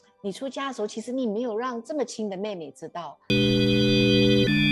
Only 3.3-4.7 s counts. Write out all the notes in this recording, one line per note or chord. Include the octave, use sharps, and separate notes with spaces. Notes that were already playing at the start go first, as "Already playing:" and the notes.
Already playing: B2 G#3 D4 G4 B4
D3 G#3 D4